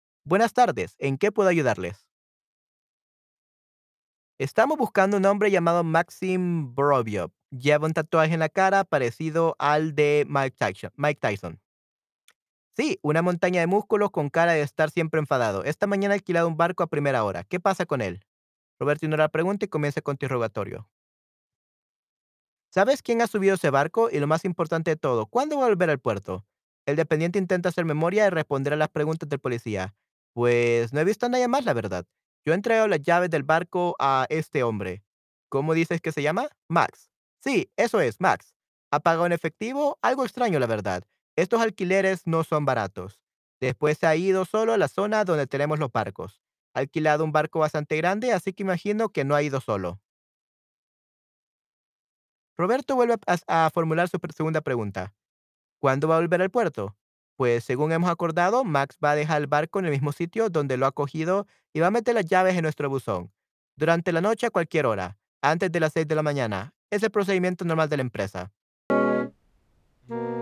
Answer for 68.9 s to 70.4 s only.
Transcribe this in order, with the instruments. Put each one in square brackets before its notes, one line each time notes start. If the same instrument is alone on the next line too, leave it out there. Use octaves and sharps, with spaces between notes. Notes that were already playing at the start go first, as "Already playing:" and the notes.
Already playing: [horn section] B2 G#3 C#4
B2 A#3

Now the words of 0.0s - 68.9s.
Buenas tardes, ¿en qué puedo ayudarles? Estamos buscando un hombre llamado Maxim Borovyov. Lleva un tatuaje en la cara parecido al de Mike Tyson. Mike Tyson. Sí, una montaña de músculos con cara de estar siempre enfadado. Esta mañana ha alquilado un barco a primera hora. ¿Qué pasa con él? Roberto ignora la pregunta y comienza con interrogatorio. ¿Sabes quién ha subido ese barco? Y lo más importante de todo, ¿cuándo va a volver al puerto? El dependiente intenta hacer memoria y responder a las preguntas del policía. Pues no he visto a nadie más, la verdad. Yo he entregado las llaves del barco a este hombre. ¿Cómo dices que se llama? Max. Sí, eso es, Max. ¿Ha pagado en efectivo? Algo extraño, la verdad. Estos alquileres no son baratos. Después se ha ido solo a la zona donde tenemos los barcos. Ha alquilado un barco bastante grande, así que imagino que no ha ido solo. Roberto vuelve a, formular su segunda pregunta. ¿Cuándo va a volver al puerto? Pues según hemos acordado, Max va a dejar el barco en el mismo sitio donde lo ha cogido y va a meter las llaves en nuestro buzón. Durante la noche a cualquier hora, antes de las 6 de la mañana. Es el procedimiento normal de la empresa.